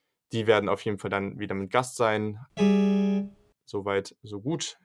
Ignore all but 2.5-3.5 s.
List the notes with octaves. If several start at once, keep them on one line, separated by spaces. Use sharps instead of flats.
G3 G#4 E5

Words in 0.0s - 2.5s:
die werden auf jeden Fall dann wieder mit Gast sein.